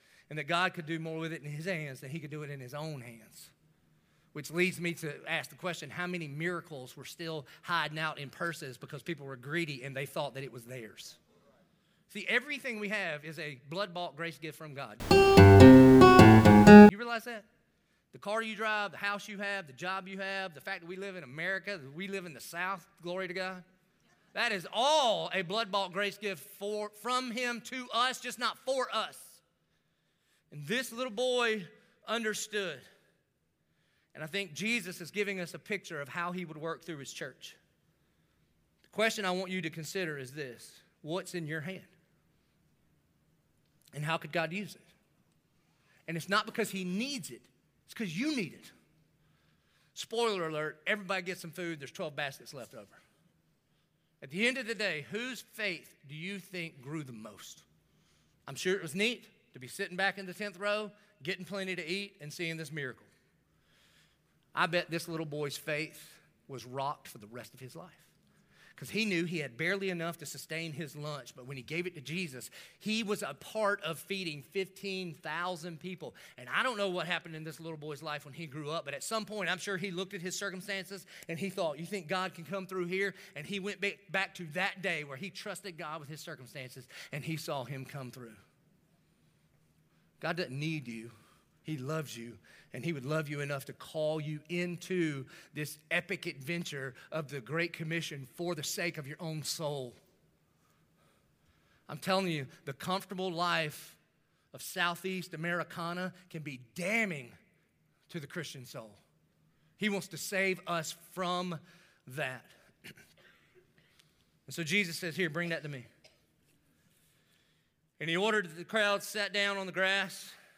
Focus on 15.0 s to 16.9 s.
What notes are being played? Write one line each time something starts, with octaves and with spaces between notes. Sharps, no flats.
G4
G2
C3
F#4
A2
G#2
G#3